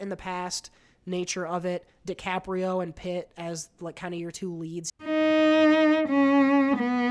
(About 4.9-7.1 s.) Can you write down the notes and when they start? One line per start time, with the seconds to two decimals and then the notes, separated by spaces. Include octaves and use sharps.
5.04 D#4
6.09 C#4
6.78 B3